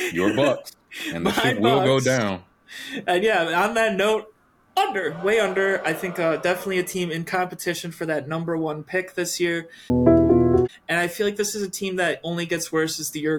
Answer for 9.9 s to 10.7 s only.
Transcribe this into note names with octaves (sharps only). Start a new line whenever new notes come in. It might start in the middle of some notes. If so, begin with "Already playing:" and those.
Already playing: E2 B2
E2 E4
B2 F4
F#4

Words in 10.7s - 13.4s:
And I feel like this is a team that only gets worse as the year